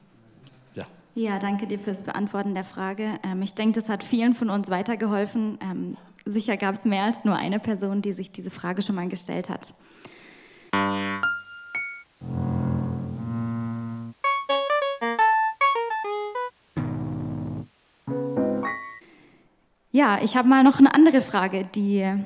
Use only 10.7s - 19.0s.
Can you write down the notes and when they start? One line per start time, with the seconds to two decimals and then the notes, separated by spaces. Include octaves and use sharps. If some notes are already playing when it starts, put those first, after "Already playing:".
10.73 G2
11.23 F6
11.75 C#7
12.24 F1 F#2
13.15 A#2
14.24 C#6
14.49 C#5
14.69 D5
14.82 C#5
15.02 A#3
15.19 A5
15.61 C#6
15.75 A#4
15.90 A5
16.04 G#4
16.35 B4
16.77 B1 G#2 B2 D#3
18.07 C#3 B3
18.36 C#2 G#2 B3 C4
18.63 C#6 A#6 B6